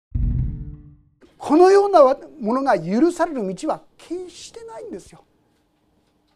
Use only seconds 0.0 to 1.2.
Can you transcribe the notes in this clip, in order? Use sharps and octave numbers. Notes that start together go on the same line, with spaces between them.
C3
B2
E2
D3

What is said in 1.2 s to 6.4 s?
このようなものが許される道は決してないんですよ。